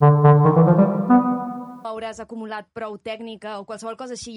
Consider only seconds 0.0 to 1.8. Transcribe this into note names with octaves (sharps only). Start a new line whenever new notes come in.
D3
D3
D#3
E3
F3
G3
B3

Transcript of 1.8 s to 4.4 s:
hauràs acumulat prou tècnica o qualsevol cosa així.